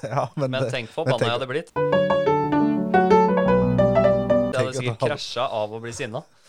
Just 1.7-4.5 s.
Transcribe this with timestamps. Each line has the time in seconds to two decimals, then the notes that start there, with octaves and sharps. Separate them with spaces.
1.76 D3 B4
1.92 F#3 C#5
2.09 F#3 C#5
2.26 D3 A4
2.43 D3
2.52 D4
2.60 A3
2.77 F#3
2.94 F#3 F#4
3.10 F#3 A4
3.28 F#3 B4
3.37 C#5
3.45 B1 B4
3.62 B2
3.78 G3 D5
3.95 G3 E5
4.04 D5
4.12 B3
4.30 B3 D5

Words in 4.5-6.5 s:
Jeg hadde sikkert hadde krasja av å bli sinna.